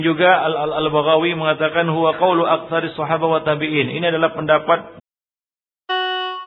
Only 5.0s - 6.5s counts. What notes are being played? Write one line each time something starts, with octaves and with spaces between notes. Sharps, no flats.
F#4